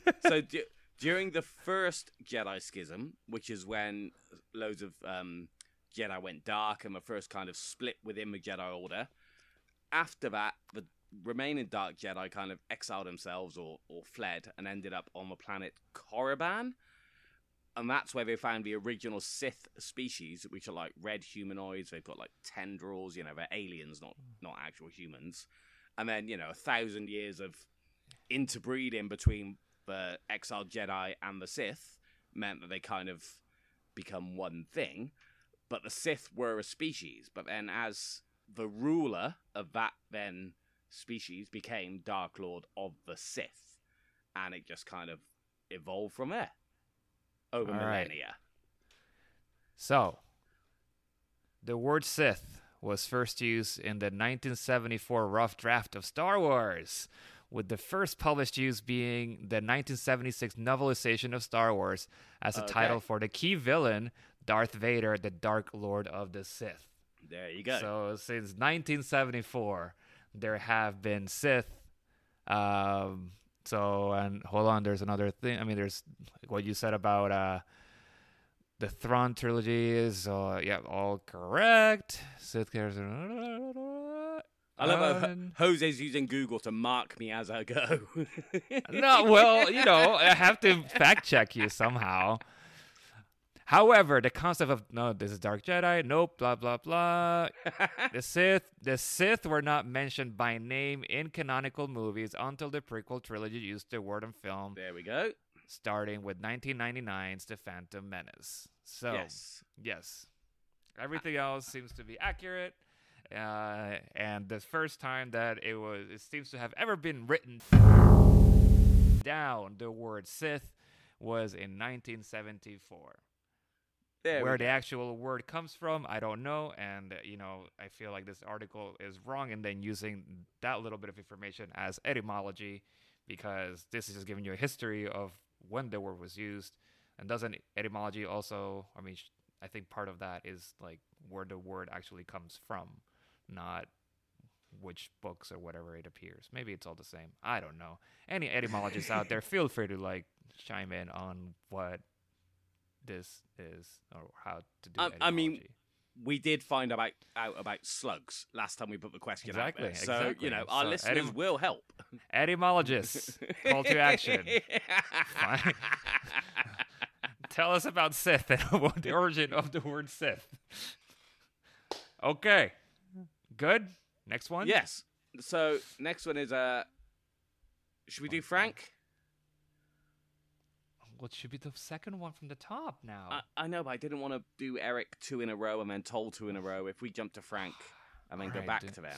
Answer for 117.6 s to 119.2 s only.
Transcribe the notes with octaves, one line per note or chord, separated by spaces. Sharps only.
D#1 G#1